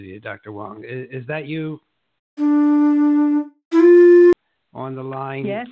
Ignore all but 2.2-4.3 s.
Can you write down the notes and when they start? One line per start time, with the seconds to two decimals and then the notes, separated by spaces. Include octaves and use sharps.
2.38 D4
3.72 E4
3.80 F4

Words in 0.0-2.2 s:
to you, Dr. Wong. Is, is that you